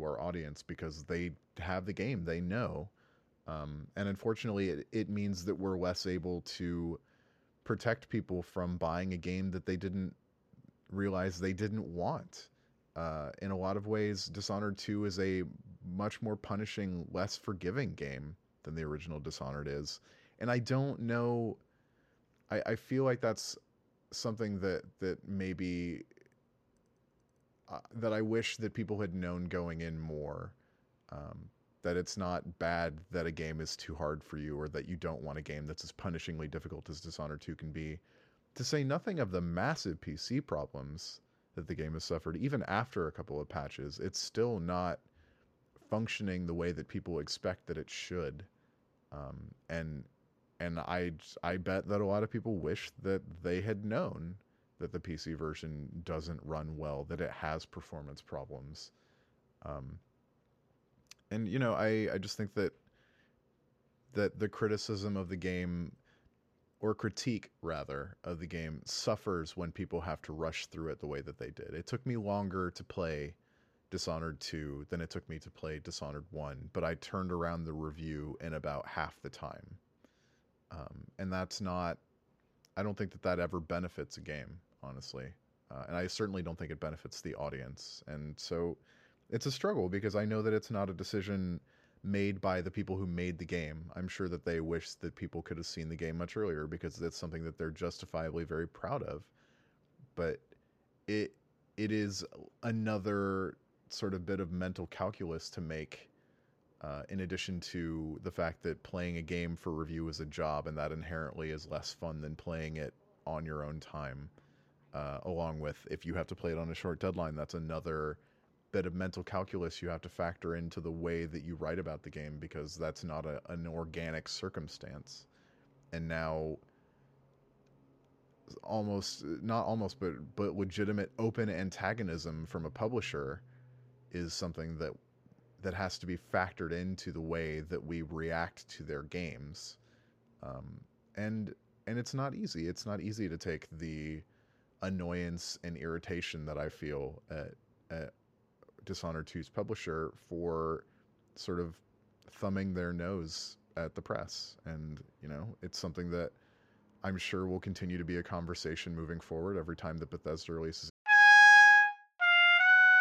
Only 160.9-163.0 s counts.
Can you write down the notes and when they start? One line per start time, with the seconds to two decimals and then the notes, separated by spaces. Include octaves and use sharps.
161.09 G#5
162.22 F5
162.60 F#5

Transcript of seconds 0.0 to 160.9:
our audience because they have the game, they know. Um, and unfortunately, it, it means that we're less able to protect people from buying a game that they didn't realize they didn't want. Uh, in a lot of ways, Dishonored 2 is a much more punishing, less forgiving game than the original Dishonored is. And I don't know. I, I feel like that's something that that maybe uh, that I wish that people had known going in more. Um, that it's not bad that a game is too hard for you or that you don't want a game that's as punishingly difficult as Dishonored 2 can be. To say nothing of the massive PC problems that the game has suffered, even after a couple of patches, it's still not functioning the way that people expect that it should. Um, and and I I bet that a lot of people wish that they had known that the PC version doesn't run well, that it has performance problems. Um, and you know, I I just think that that the criticism of the game or critique rather of the game suffers when people have to rush through it the way that they did. It took me longer to play Dishonored 2 than it took me to play Dishonored 1, but I turned around the review in about half the time. Um, and that's not, I don't think that that ever benefits a game, honestly. Uh, and I certainly don't think it benefits the audience. And so it's a struggle because I know that it's not a decision made by the people who made the game. I'm sure that they wish that people could have seen the game much earlier because it's something that they're justifiably very proud of. But it it is another sort of bit of mental calculus to make uh, in addition to the fact that playing a game for review is a job and that inherently is less fun than playing it on your own time uh, along with if you have to play it on a short deadline that's another bit of mental calculus you have to factor into the way that you write about the game because that's not a, an organic circumstance. And now almost not almost but but legitimate open antagonism from a publisher is something that that has to be factored into the way that we react to their games. Um, and and it's not easy. It's not easy to take the annoyance and irritation that I feel at, at Dishonored 2's publisher for sort of thumbing their nose at the press. And, you know, it's something that I'm sure will continue to be a conversation moving forward every time that Bethesda releases